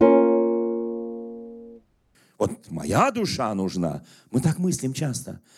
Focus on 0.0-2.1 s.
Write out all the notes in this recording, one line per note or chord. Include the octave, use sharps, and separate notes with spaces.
A#3 C#4 F4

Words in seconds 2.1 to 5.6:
Вот моя душа нужна. Мы так мыслим часто.